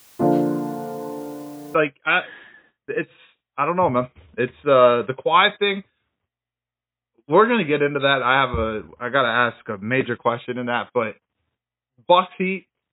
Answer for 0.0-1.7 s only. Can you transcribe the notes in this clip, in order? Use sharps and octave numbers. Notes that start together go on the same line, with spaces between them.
D3 F3 A#3 D4 F4